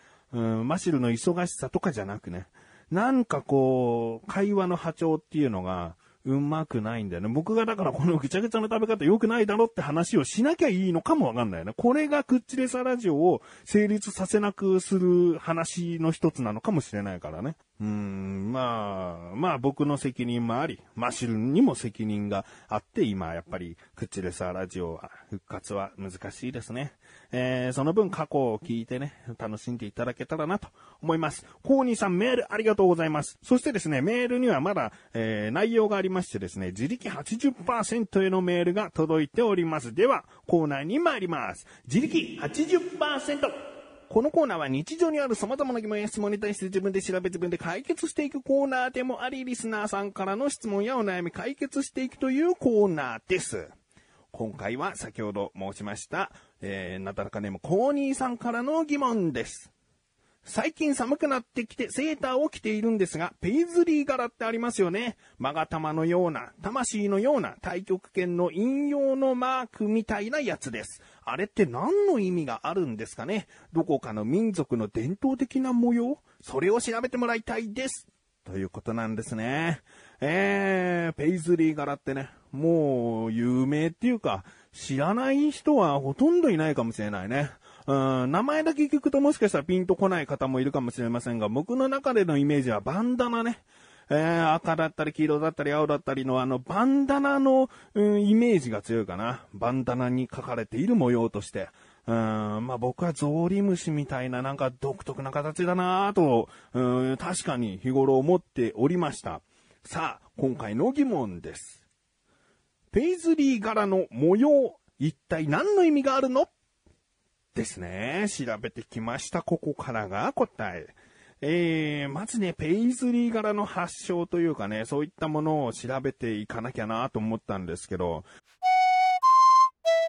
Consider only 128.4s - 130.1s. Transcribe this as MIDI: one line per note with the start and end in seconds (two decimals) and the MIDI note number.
128.63 129.17 78
129.23 129.64 84
129.85 130.05 76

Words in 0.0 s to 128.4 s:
うん、マシルの忙しさとかじゃなくね。なんかこう、会話の波長っていうのが、うまくないんだよね。僕がだからこのぐちゃぐちゃの食べ方良くないだろって話をしなきゃいいのかもわかんないよね。これがクッチレサラジオを成立させなくする話の一つなのかもしれないからね。うん、まあ、まあ僕の責任もあり、マシルにも責任があって、今やっぱり、クッチレサーラジオは、復活は難しいですね。えー、その分過去を聞いてね、楽しんでいただけたらなと思います。コーニーさんメールありがとうございます。そしてですね、メールにはまだ、えー、内容がありましてですね、自力80%へのメールが届いております。では、コーナーに参ります。自力80%。このコーナーは日常にある様々な疑問や質問に対して自分で調べ自分で解決していくコーナーでもあり、リスナーさんからの質問やお悩み解決していくというコーナーです。今回は先ほど申しました、えー、なだらかネームコーニーさんからの疑問です。最近寒くなってきてセーターを着ているんですが、ペイズリー柄ってありますよね。マガタマのような、魂のような太極拳の引用のマークみたいなやつです。あれって何の意味があるんですかね？どこかの民族の伝統的な模様？それを調べてもらいたいです。ということなんですね。えー、ペイズリー柄ってね、もう有名っていうか、知らない人はほとんどいないかもしれないね。うん、名前だけ聞くともしかしたらピンとこない方もいるかもしれませんが、僕の中でのイメージはバンダナね。えー、赤だったり黄色だったり青だったりのあのバンダナの、うん、イメージが強いかな。バンダナに書かれている模様として。うん、まあ僕はゾウリムシみたいななんか独特な形だなぁと、うん、確かに日頃思っておりました。さあ、今回の疑問です。ペイズリー柄の模様、一体何の意味があるの？ですね。調べてきました。ここからが答え。えー、まずね、ペイズリー柄の発祥というかね、そういったものを調べていかなきゃなと思ったんですけど、